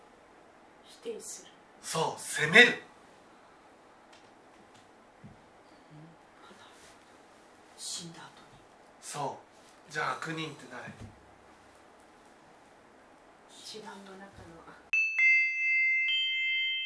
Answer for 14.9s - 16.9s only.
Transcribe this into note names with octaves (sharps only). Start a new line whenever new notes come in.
E7
C7
G7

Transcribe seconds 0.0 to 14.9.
定する。そう責める。死んだ後に。そう。じゃあ悪人って誰？自分の中の悪。